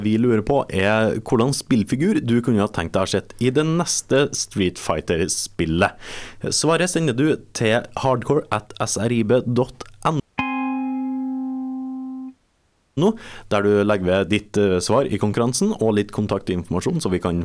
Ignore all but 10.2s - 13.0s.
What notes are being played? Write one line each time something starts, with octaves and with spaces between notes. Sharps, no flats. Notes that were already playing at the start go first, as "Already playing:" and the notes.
C4 G#5 C6